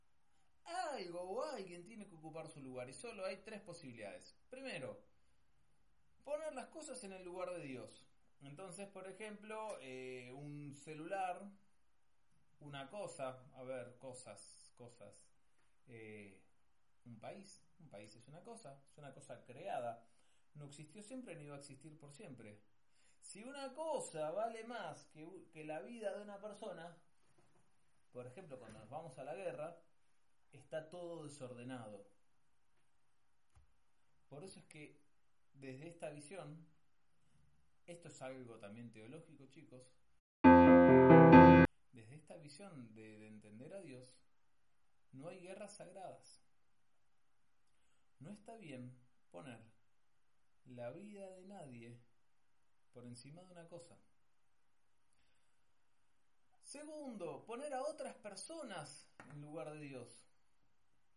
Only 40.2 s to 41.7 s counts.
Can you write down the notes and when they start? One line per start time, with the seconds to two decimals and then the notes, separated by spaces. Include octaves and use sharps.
40.44 F2
40.67 F2
40.88 C3
41.10 E3
41.32 F2